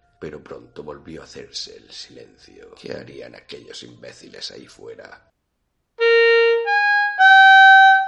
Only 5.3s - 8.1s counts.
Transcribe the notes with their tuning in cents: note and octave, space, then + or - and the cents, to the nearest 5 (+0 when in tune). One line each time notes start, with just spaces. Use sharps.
A#4 -15
G#5 -20
G5 -25